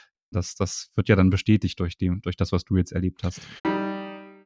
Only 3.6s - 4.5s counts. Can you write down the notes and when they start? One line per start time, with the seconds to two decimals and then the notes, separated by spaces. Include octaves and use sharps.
3.65 G3 D#4